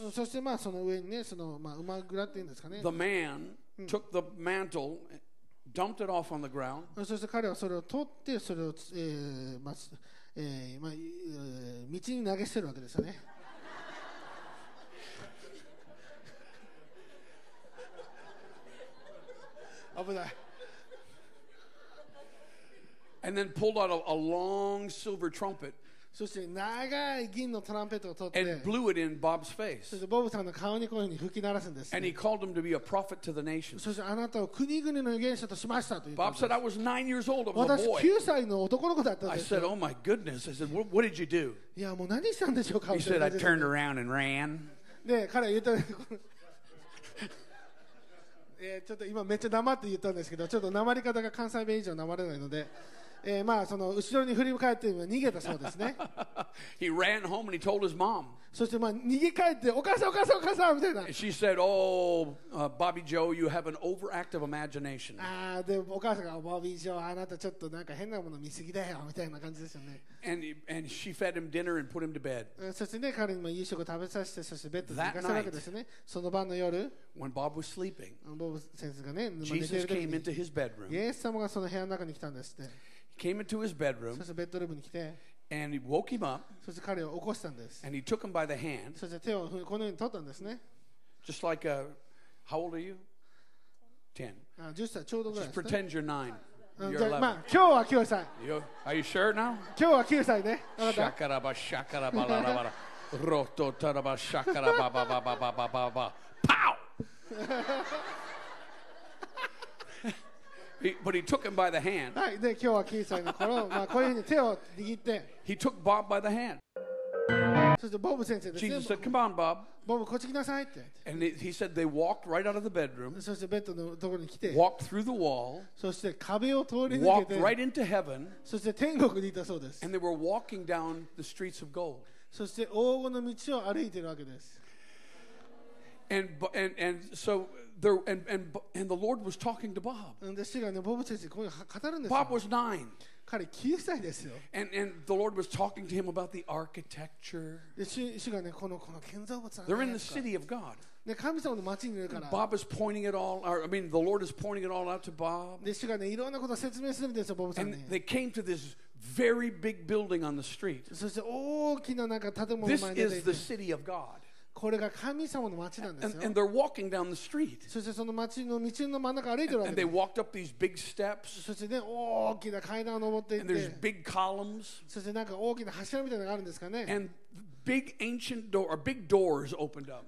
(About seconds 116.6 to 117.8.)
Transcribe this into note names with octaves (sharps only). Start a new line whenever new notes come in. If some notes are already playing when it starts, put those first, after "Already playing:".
C5
A#4 C5 C#5
A#2 F3 B4 F#6 G6 B6
D3 D#4 E4 D5 D#5 G5 B5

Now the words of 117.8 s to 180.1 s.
そしてボブ先生ですね Jesus said, Come on, Bob. ボブこっち来なさいって And he he said they walked right out of the bedroom, そしてベッドのところに来て walked through the wall, そして壁を通り抜 walked けて right into heaven, そして天国にいたそうです and they were walking down the streets of gold. そして黄金の道を歩いているわけです And, bu- and, and so there, and, and, bu- and the Lord was talking to Bob. なんで主がねボブ先生こういうの語るんです Bob よ was nine. 彼9歳ですよ And, and the Lord was talking to him about the architecture. で主主がねこのこの建造物なん They're だ in よ the とか city of God. で神様の町にいるから Bob is pointing it all, or, I mean, the Lord is pointing it all out to Bob. で主がねいろんなことを説明するんですよボブさん And に they came to this very big building on the street. そして大きななんか建物の This 前に出て is いて the city of God. これが神様の町なんです And, よ and they're walking down the street. そしてその町の道の真ん中歩いてるわけ And で they す walked up these big steps. そしてね大きな階段を登っていっ And there's て big columns. そしてなんか大きな柱みたいなのがあるんですかね And big ancient door, or big doors opened up.